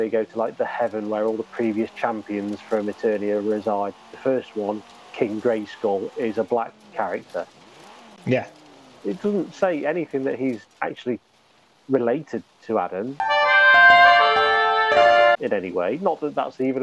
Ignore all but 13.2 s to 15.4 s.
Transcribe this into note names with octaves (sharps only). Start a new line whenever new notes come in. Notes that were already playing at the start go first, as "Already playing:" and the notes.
Already playing: G5 A5
D5
C5
F5
F5
D5
A4
G5
D5
F4 F5